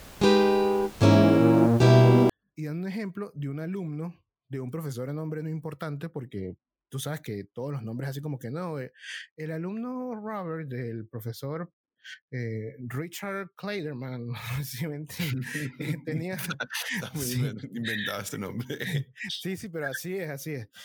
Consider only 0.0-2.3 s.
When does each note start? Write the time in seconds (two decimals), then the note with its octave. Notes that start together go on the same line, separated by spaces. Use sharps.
0.21 G#3 D#4 G4 B4
1.01 G#2 E3 A#3 C#4 E4 A#4
1.40 A#2
1.80 B2 G3 A#3 E4 G4